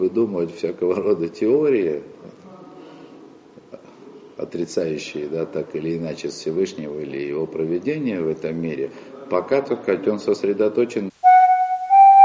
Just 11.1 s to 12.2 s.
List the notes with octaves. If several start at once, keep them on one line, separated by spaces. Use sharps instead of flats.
F#5
G5